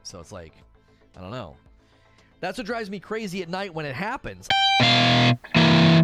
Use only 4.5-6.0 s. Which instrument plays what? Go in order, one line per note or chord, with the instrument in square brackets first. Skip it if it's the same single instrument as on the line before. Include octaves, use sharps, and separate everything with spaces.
[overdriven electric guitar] G5
B2 F5
E3 A#3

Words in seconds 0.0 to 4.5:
So it's like, I don't know. That's what drives me crazy at night when it happens.